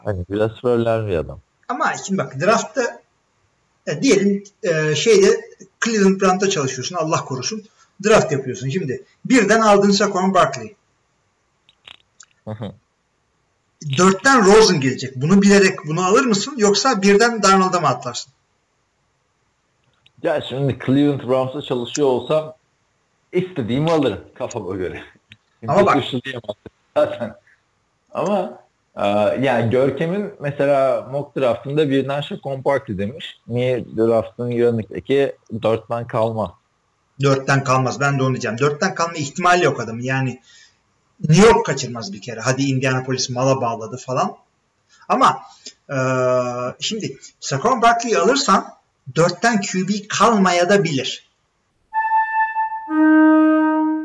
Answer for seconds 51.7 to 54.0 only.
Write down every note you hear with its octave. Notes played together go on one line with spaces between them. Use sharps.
A5
D#4